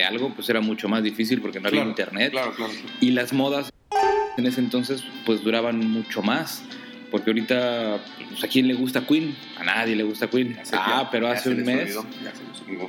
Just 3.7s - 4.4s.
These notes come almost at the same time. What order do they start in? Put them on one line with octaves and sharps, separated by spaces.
G#4 G5 A5 G4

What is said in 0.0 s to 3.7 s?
algo, pues era mucho más difícil porque no había internet. Claro, claro. Y las modas